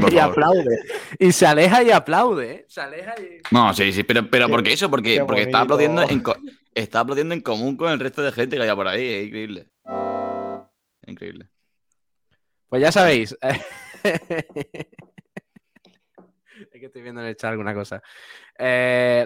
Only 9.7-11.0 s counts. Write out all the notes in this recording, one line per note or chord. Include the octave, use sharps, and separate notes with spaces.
G2 G3 A#3 C4 E5